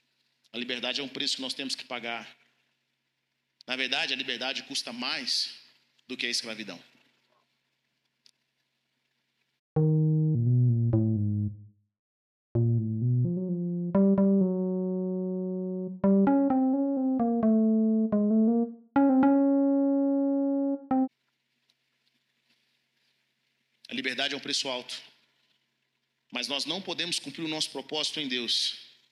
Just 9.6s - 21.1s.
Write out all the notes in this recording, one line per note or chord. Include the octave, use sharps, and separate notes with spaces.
D#3
A#2
B2
A#2
A2
G#2
A#2
A2
B2
F3
F#3
F3
G3
G3
F#3
G3
C#4
C4
C#4
C4
A#3
A3
G#3
A3
A#3
C#4
C4
C#4
C4